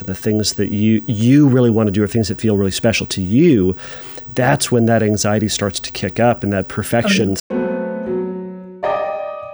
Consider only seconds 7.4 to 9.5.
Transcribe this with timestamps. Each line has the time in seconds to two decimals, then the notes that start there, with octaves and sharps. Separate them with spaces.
7.50 F#3 A3 B3 C4
8.06 F#3
8.83 D5 D#5 G5 D6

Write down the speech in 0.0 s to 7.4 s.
and the things that you you really want to do or things that feel really special to you that's when that anxiety starts to kick up and that perfection Okay.